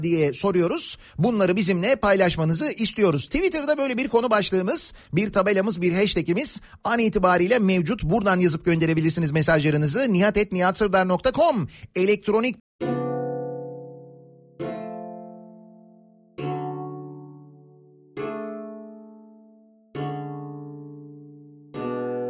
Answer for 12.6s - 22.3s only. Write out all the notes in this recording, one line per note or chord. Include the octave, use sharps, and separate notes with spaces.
C#3 F3 B3 D4
F3 A3 F4
D3 F#3 C#4
A3 D4 G#4
D3 G#3 C#4
B2 G#3 D4